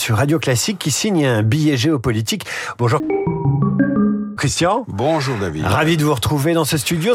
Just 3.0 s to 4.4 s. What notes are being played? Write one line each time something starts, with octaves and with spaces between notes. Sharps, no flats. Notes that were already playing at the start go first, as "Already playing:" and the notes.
Already playing: D#4
G4
E3
C#3
G3
C#4
G#3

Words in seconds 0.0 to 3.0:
sur Radio Classique qui signe un billet géopolitique. Bonjour